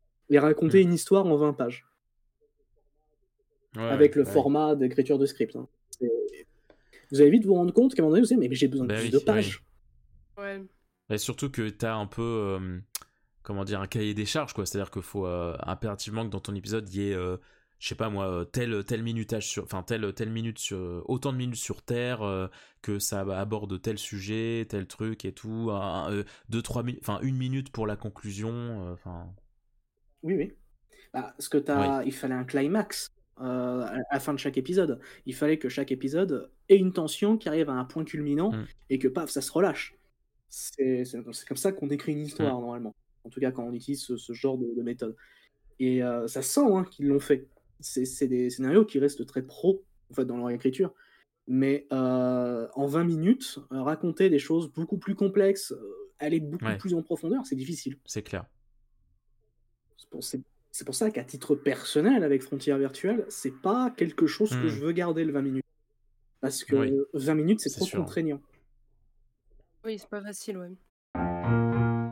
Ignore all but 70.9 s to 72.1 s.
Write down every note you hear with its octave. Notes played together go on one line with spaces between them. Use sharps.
F2 F3
A#2 A#3
A#2 A#3